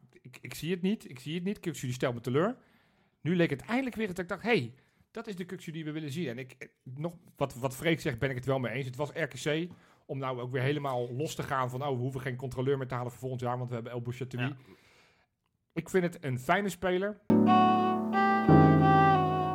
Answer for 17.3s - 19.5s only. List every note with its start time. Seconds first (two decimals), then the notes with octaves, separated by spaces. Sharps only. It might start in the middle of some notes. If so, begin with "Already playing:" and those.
Already playing: A2 F#3 B3 D4
17.47 F#4
18.14 G4
18.48 F#2 D#3 G#3 C4 E4 G4
18.82 G4
19.15 F#4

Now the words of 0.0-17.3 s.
ik, ik zie het niet, ik zie het niet. Kukcu die stelt me teleur. Nu leek het eindelijk weer dat ik dacht, hey, dat is de Kukcu die we willen zien. En ik, eh, nog, wat, wat Freek zegt, ben ik het wel mee eens. Het was RKC om nou ook weer helemaal los te gaan van... oh, we hoeven geen controleur meer te halen voor volgend jaar... want we hebben El Bouchatoui. Ja. Ik vind het een fijne speler.